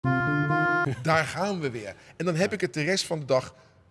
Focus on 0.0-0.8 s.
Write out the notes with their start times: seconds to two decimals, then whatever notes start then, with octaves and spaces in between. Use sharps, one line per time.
0.04 C3 F4
0.27 D3
0.49 D#3 F4